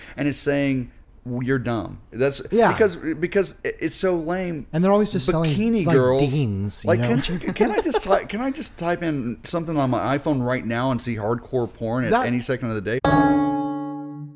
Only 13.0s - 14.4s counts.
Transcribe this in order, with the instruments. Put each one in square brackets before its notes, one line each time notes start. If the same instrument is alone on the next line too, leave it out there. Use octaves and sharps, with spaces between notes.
[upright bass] D3 [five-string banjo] C#4